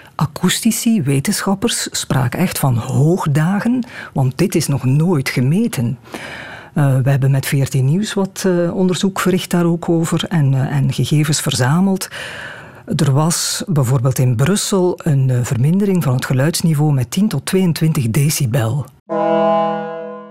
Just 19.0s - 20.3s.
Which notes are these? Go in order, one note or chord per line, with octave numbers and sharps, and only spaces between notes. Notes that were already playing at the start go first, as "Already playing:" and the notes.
E3 G#3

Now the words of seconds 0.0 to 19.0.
Akoestici, wetenschappers, spraken echt van hoogdagen. Want dit is nog nooit gemeten. Uh, we hebben met 14 Nieuws wat uh, onderzoek verricht daar ook over en, uh, en gegevens verzameld. Er was bijvoorbeeld in Brussel een vermindering van het geluidsniveau met 10 tot 22 decibel.